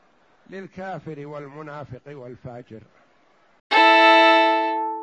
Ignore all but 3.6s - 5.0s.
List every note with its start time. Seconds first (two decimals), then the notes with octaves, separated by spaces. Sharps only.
3.71 E4 A4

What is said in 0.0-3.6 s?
للكافر والمنافق والفاجر.